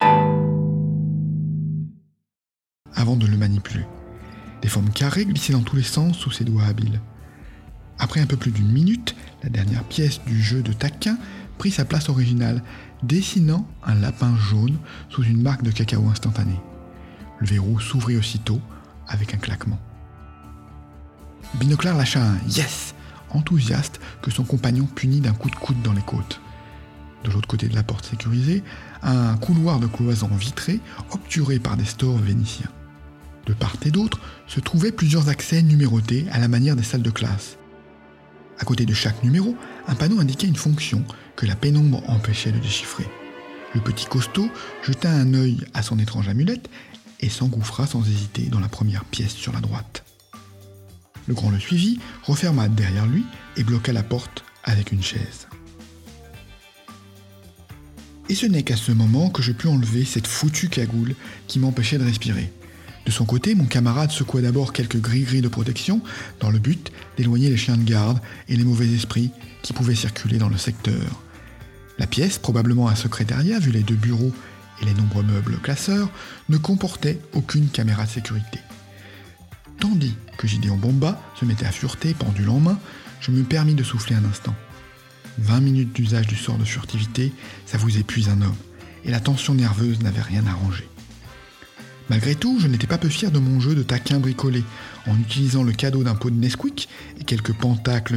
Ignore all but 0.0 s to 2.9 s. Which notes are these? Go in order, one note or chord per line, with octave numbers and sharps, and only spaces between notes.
D#2 G#2 B4 A5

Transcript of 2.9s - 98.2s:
avant de le manipuler. Des formes carrées glissaient dans tous les sens sous ses doigts habiles. Après un peu plus d'une minute, la dernière pièce du jeu de taquin prit sa place originale, dessinant un lapin jaune sous une marque de cacao instantané. Le verrou s'ouvrit aussitôt avec un claquement. Binoclard lâcha un Yes enthousiaste que son compagnon punit d'un coup de coude dans les côtes. De l'autre côté de la porte sécurisée, un couloir de cloisons vitrées obturé par des stores vénitiens. De part et d'autre se trouvaient plusieurs accès numérotés à la manière des salles de classe. À côté de chaque numéro, un panneau indiquait une fonction que la pénombre empêchait de déchiffrer. Le petit costaud jeta un œil à son étrange amulette et s'engouffra sans hésiter dans la première pièce sur la droite. Le grand le suivit, referma derrière lui et bloqua la porte avec une chaise. Et ce n'est qu'à ce moment que je pus enlever cette foutue cagoule qui m'empêchait de respirer. De son côté, mon camarade secoua d'abord quelques gris-gris de protection dans le but d'éloigner les chiens de garde et les mauvais esprits qui pouvaient circuler dans le secteur. La pièce, probablement un secrétariat vu les deux bureaux et les nombreux meubles classeurs, ne comportait aucune caméra de sécurité. Tandis que Gideon Bomba se mettait à fureter, pendule en main, je me permis de souffler un instant. 20 minutes d'usage du sort de furtivité, ça vous épuise un homme, et la tension nerveuse n'avait rien arrangé. Malgré tout, je n'étais pas peu fier de mon jeu de taquin bricolé, en utilisant le cadeau d'un pot de Nesquik et quelques pentacles